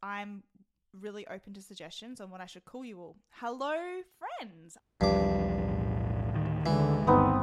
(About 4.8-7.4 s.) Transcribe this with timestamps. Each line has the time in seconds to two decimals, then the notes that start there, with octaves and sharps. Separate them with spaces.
5.01 B1 E2 G2 F3 D6
5.57 A2
6.32 D2 D#3
6.66 D3 E3 G#3
7.07 G1 B3 C4 D#4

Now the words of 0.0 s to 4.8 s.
I'm really open to suggestions on what I should call you all. Hello, friends.